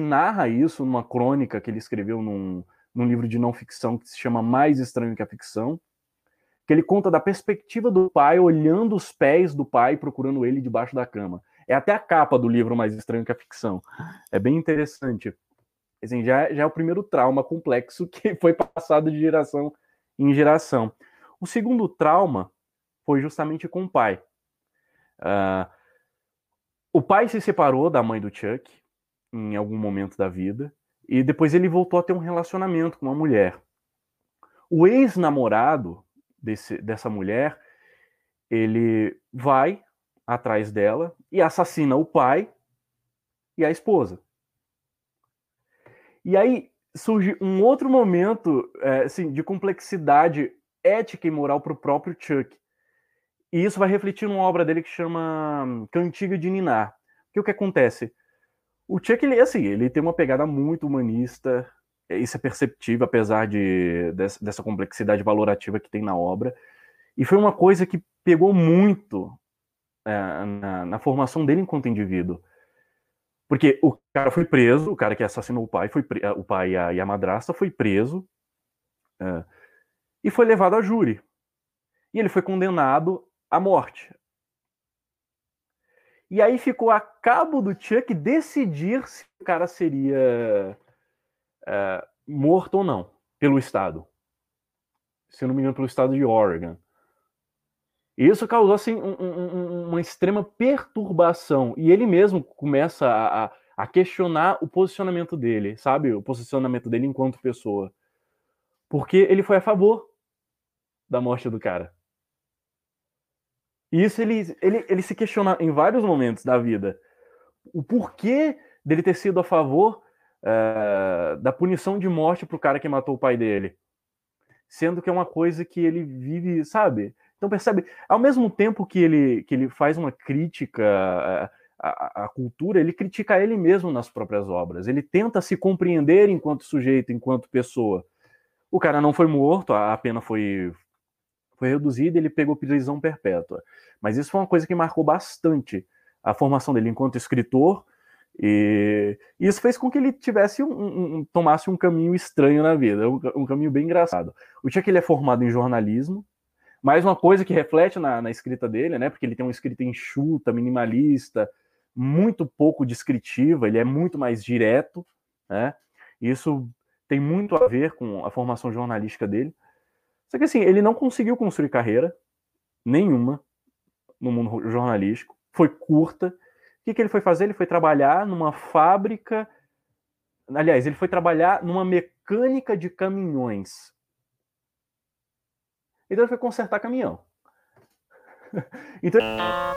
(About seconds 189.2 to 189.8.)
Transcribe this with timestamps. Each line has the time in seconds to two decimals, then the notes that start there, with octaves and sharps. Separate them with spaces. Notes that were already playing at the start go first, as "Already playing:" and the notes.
Already playing: A2
189.39 F3 C#5